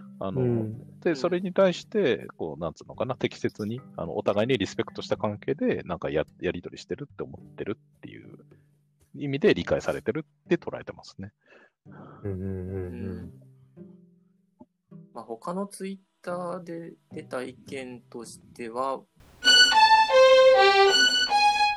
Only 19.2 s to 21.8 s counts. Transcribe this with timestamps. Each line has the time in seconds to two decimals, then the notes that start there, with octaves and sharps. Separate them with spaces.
19.44 F#6
19.74 A5
20.11 C5
20.57 G4
20.91 F#6
21.31 G#5